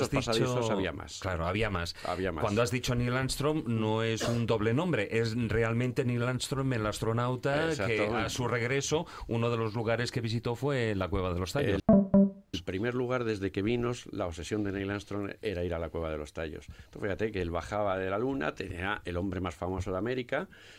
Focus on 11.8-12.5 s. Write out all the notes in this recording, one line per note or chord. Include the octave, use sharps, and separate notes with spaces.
A3
G3
G3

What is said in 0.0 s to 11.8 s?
has dicho- pasadizos había más. Claro, había más. Había más. Cuando has dicho Neil Armstrong, no es un doble nombre, es realmente Neil Armstrong, el astronauta, que a su regreso, uno de los lugares que visitó fue fue la Cueva de los Tallos.